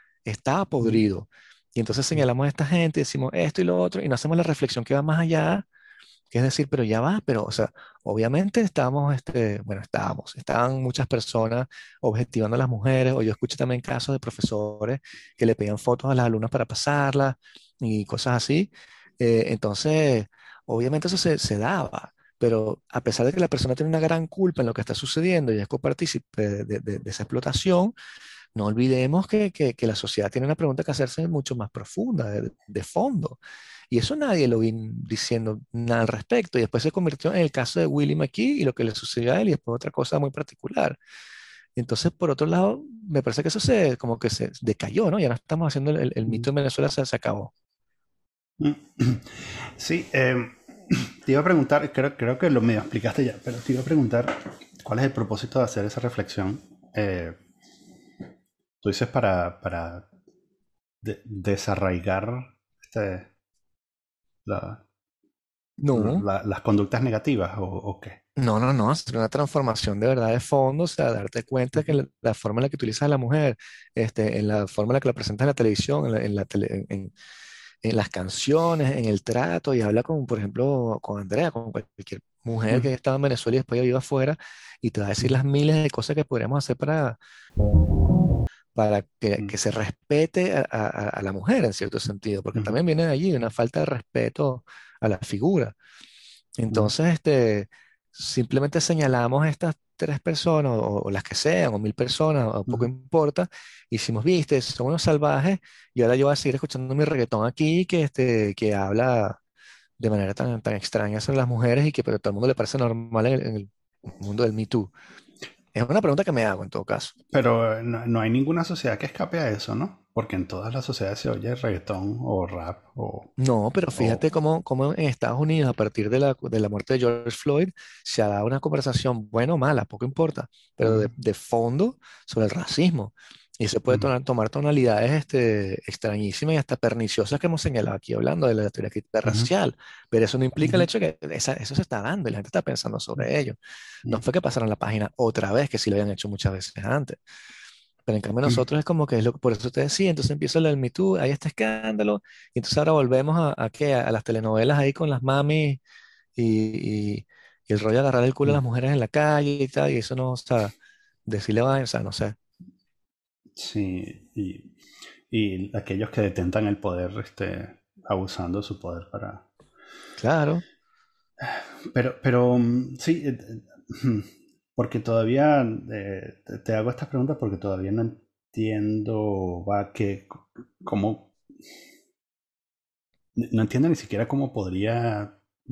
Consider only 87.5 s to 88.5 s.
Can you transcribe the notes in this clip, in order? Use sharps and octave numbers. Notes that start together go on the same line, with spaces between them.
D#1 G#2
E1 D#2 D#3 F3
E1 A1 D#2
B2 E3 F#3
G#1 C#2 A#2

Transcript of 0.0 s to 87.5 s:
estaba podrido. Y entonces señalamos a esta gente, decimos esto y lo otro, y no hacemos la reflexión que va más allá que es decir, pero ya va, pero, o sea, obviamente estábamos, este, bueno, estábamos, estaban muchas personas objetivando a las mujeres, o yo escuché también casos de profesores que le pedían fotos a las alumnas para pasarlas y cosas así. Eh, entonces, obviamente eso se, se daba, pero a pesar de que la persona tiene una gran culpa en lo que está sucediendo y es copartícipe de- de- de esa explotación, no olvidemos que, que- que la sociedad tiene una pregunta que hacerse mucho más profunda, de, de fondo. Y eso nadie lo vi diciendo nada al respecto. Y después se convirtió en el caso de Willie McKee y lo que le sucedió a él, y después otra cosa muy particular. Entonces, por otro lado, me parece que eso se como que se decayó, ¿no? Ya no estamos haciendo el, mito en Venezuela, se, se acabó. Sí, em, te iba a preguntar, creo, creo que lo medio explicaste ya, pero te iba a preguntar cuál es el propósito de hacer esa reflexión. Eh, tú dices para, para de- desarraigar este, la- No, la- las conductas negativas o, o qué. no, no, no, hacer una transformación de verdad de fondo, o sea, darte cuenta que la, la forma en la que utilizas a la mujer, este, en la forma en la que la presentas en la televisión, en la, en la tele- en- en las canciones, en el trato, y habla con, por ejemplo, con Andrea, con cualquier mujer que ujú, estaba en Venezuela y después ya vive afuera, y te va a decir las miles de cosas que podríamos hacer para,